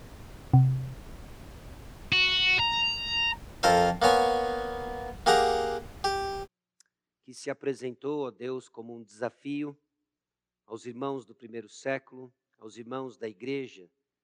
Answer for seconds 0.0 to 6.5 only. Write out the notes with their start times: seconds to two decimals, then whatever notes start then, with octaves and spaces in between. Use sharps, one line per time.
0.54 C3
2.12 F#4
2.59 A#5
3.63 F2 F4 A4 A#4 C5
4.02 A#3 B3 C#5 G#5
5.26 A#3 G4 G#4 F#5 A#5
6.04 G4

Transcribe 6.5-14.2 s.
que se apresentou, ó Deus, como um desafio aos irmãos do primeiro século, aos irmãos da igreja